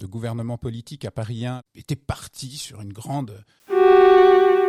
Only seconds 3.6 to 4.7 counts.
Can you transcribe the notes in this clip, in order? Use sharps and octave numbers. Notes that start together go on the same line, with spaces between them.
F#4 G4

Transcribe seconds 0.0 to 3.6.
gouvernement politique à Paris 1, était parti sur une grande